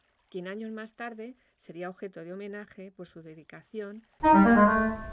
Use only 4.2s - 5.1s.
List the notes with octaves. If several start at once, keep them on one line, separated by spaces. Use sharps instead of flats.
D#4
G3
A#3
G#3
A3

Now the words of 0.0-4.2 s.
quien años más tarde sería objeto de homenaje por su dedicación